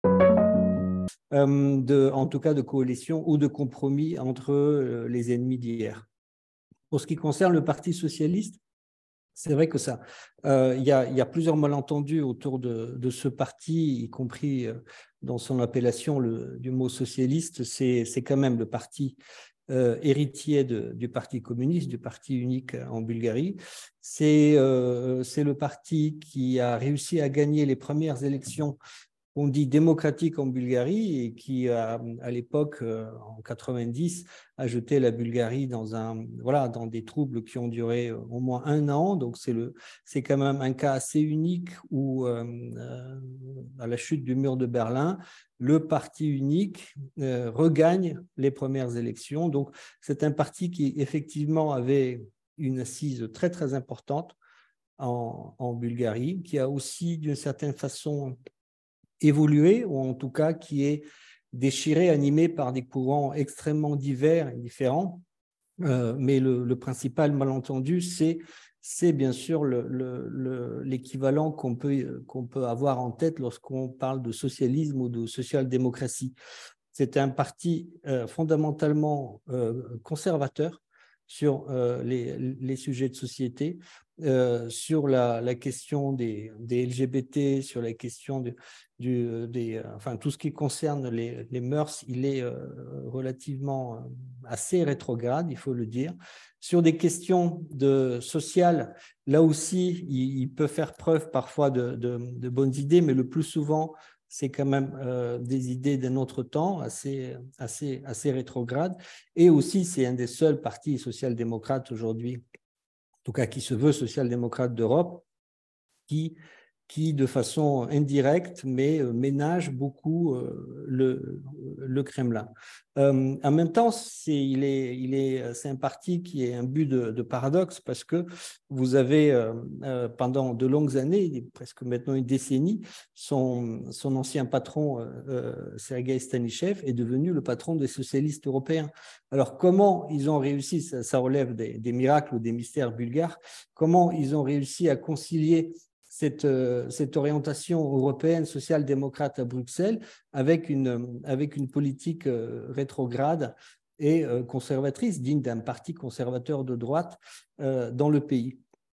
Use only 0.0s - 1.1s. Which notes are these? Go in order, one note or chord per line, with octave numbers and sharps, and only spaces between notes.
F#2 B4
C#5
A3
D#5
F#2
F#2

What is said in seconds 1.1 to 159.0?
de, en tout cas de coalition ou de compromis entre les ennemis d'hier. Pour ce qui concerne le Parti socialiste, c'est vrai que ça, euh, il y, a, plusieurs malentendus autour de, ce parti, y compris euh, dans son appellation du mot socialiste. C'est quand même le parti euh, héritier du Parti communiste, du Parti unique en Bulgarie. C'est le parti qui a réussi à gagner les premières élections on dit démocratique en Bulgarie et qui, à, à l'époque, euh, en 90, a jeté la Bulgarie dans un, voilà, dans des troubles qui ont duré euh, au moins un an. Donc, c'est le, c'est quand même un cas assez unique où, euh, à la chute du mur de Berlin, le parti unique regagne les premières élections. Donc, c'est un parti qui, effectivement, avait une assise très, très importante en Bulgarie, qui a aussi, d'une certaine façon, évolué, ou en tout cas qui est déchiré, animé par des courants extrêmement divers et différents. Euh, mais le, le, principal malentendu, c'est c'est bien sûr l'équivalent le, qu'on peut qu'on peut avoir en tête lorsqu'on parle de socialisme ou de social-démocratie. C'est un parti euh, fondamentalement euh, conservateur sur euh, les, les, sujets de société, euh, sur la, la, question des, des, LGBT, sur la question de, du, des, enfin tout ce qui concerne les, les mœurs, il est euh, relativement euh, assez rétrograde, il faut le dire. Sur des questions de sociales, là aussi, il, il peut faire preuve parfois de, de, de, bonnes idées, mais le plus souvent, c'est quand même euh, des idées d'un autre temps, assez, assez, assez rétrogrades. Et aussi, c'est un des seuls partis social-démocrates aujourd'hui, en tout cas qui se veut social-démocrate d'Europe, qui qui, de façon indirecte, mais euh, ménage beaucoup euh, le, le Kremlin. Euh, en même temps, c'est il est, il est, c'est un parti qui est un but de, de paradoxe parce que vous avez euh, pendant de longues années, presque maintenant une décennie, son, son ancien patron euh, Sergei Stanichev est devenu le patron des socialistes européens. Alors comment ils ont réussi, ça, ça relève des, des miracles ou des mystères bulgares, comment ils ont réussi à concilier cette, euh, cette orientation européenne social-démocrate à Bruxelles avec une, avec une politique euh, rétrograde et euh, conservatrice, digne d'un parti conservateur de droite dans le pays.